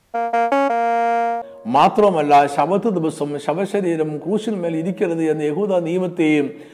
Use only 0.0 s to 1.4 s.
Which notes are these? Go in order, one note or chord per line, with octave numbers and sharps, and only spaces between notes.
A#3
A#3
C#4
A#3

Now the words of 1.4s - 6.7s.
മാത്രമല്ല ശബത്ത് ദിവസം ശവശരീരം ക്രൂശിൽ മേൽ ഇരിക്കരുത് എന്ന യഹൂദ നിയമത്തെയും